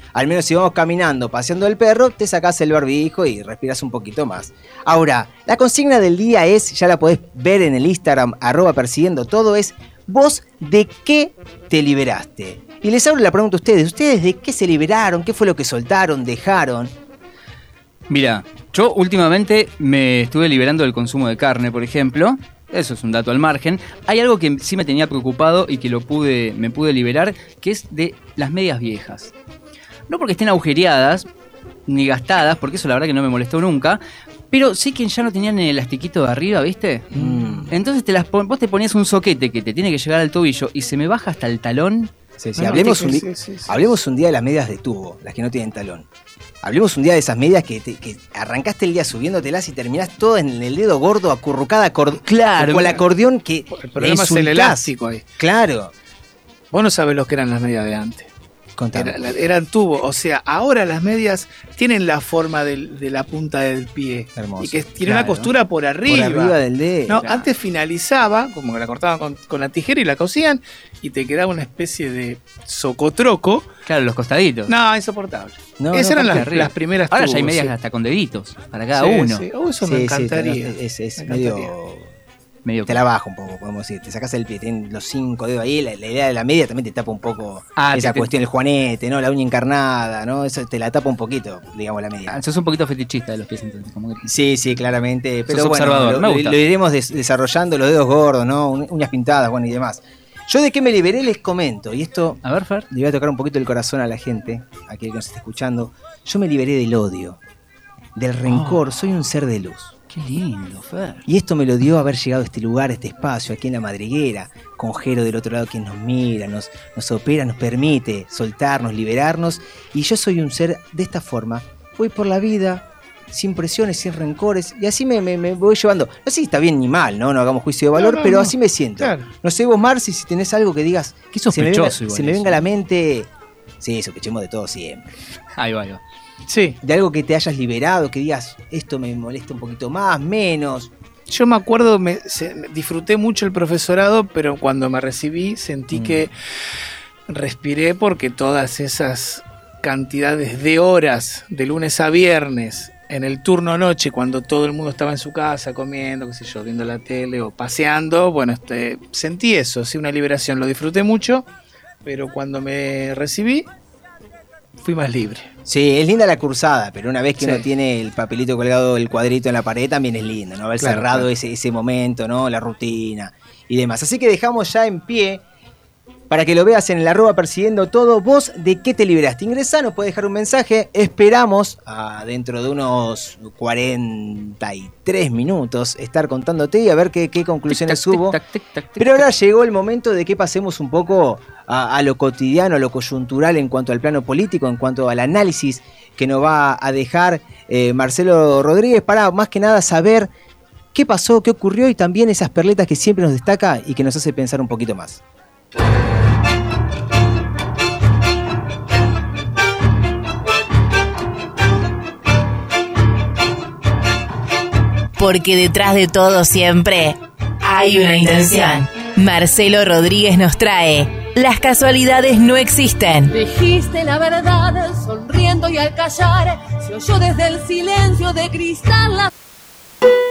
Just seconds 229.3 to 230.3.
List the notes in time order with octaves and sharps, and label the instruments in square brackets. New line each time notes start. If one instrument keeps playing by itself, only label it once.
[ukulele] B4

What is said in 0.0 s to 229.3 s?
al menos si vamos caminando, paseando el perro, te sacás el barbijo y respiras un poquito más. Ahora, la consigna del día es, ya la podés ver en el Instagram, arroba persiguiendo todo, es vos de qué te liberaste. Y les abro la pregunta a ustedes, ¿ustedes de qué se liberaron? ¿Qué fue lo que soltaron, dejaron? Mira, yo últimamente me estuve liberando del consumo de carne, por ejemplo. Eso es un dato al margen. Hay algo que sí me tenía preocupado y que lo pude, me pude liberar, que es de las medias viejas. No porque estén agujereadas ni gastadas, porque eso la verdad que no me molestó nunca. Pero sí que ya no tenían el elastiquito de arriba, ¿viste? Mm. Entonces te las pon- vos te ponías un soquete que te tiene que llegar al tobillo y se me baja hasta el talón. Sí, sí, No, no, hablemos, sí, un di- sí, sí, sí. hablemos un día de las medias de tubo, las que no tienen talón. Hablemos un día de esas medias que, te- que arrancaste el día subiéndotelas y terminás todo en el dedo gordo, acurrucada, acor- Claro. con el acordeón que El problema la es el elástico ahí. Claro. Vos no sabés lo que eran las medias de antes. Era- eran tubos. O sea, ahora las medias tienen la forma del- de la punta del pie. Hermoso. Y que tiene Claro. una costura por arriba. Por arriba del dedo. No, Claro. antes finalizaba, como que la cortaban con, con la tijera y la cosían, y te quedaba una especie de socotroco. Claro, los costaditos. No, insoportable. No, Esas no, eran las, primeras Ahora ya hay medias sí. hasta con deditos para cada Sí, uno. sí. Oh, eso me encantaría. es, es Me encantaría. Medio Te la baja un poco, podemos decir. Te sacas el pie, tienen los cinco dedos ahí. La, la idea de la media también te tapa un poco Ah, esa te- cuestión, el juanete, ¿no? La uña encarnada, ¿no? Eso te la tapa un poquito, digamos, la media. Ah, sos un poquito fetichista de los pies entonces. Como que- Sí, sí, claramente. Pero Sos bueno, observador, lo, iremos des- desarrollando, los dedos gordos, ¿no? Uñas pintadas, bueno, y demás. Yo de qué me liberé les comento, y esto A ver, Fer. le voy a tocar un poquito el corazón a la gente, a aquel que nos está escuchando. Yo me liberé del odio, del rencor, soy un ser de luz. Qué lindo, Fer. Y esto me lo dio haber llegado a este lugar, a este espacio, aquí en la madriguera, con Jero del otro lado que nos mira, nos, nos opera, nos permite soltarnos, liberarnos. Y yo soy un ser de esta forma. Voy por la vida, sin presiones, sin rencores, y así me, me- me voy llevando. No sé si está bien ni mal, ¿no? No hagamos juicio de valor, No, no, pero no. así me siento. Claro. No sé vos, Marci, si tenés algo que digas. Qué se me venga, sospechoso igual se me venga a la mente. Sí, sospechemos de todo siempre. Ahí va, ahí va. Sí, De algo que te hayas liberado, que digas, esto me molesta un poquito más, menos. yo me acuerdo, me, se- disfruté mucho el profesorado, pero cuando me recibí sentí Mm. que respiré porque todas esas cantidades de horas de lunes a viernes en el turno noche, cuando todo el mundo estaba en su casa comiendo, qué sé yo, viendo la tele o paseando, bueno, este, sentí eso, sí, una liberación, lo disfruté mucho, pero cuando me recibí fui más libre. Sí, es linda la cursada, pero una vez que Sí. uno tiene el papelito colgado, el cuadrito en la pared, también es lindo, ¿no? Haber Claro, cerrado claro. Ese, ese momento, ¿no? La rutina y demás. Así que dejamos ya en pie para que lo veas en el arroba persiguiendo todo. Vos, ¿de qué te liberaste? Ingresá, nos puedes dejar un mensaje. Esperamos a dentro de unos 43 minutos estar contándote y a ver qué, qué conclusiones hubo. tic-tac, tic-tac, tic-tac. Pero ahora llegó el momento de que pasemos un poco a, a lo cotidiano, a lo coyuntural en cuanto al plano político, en cuanto al análisis que nos va a dejar eh, Marcelo Rodríguez para más que nada saber qué pasó, qué ocurrió y también esas perletas que siempre nos destaca y que nos hace pensar un poquito más. Porque detrás de todo siempre hay una intención. Marcelo Rodríguez nos trae Las casualidades no existen. Dijiste la verdad, sonriendo y al callar, se oyó desde el silencio de cristal la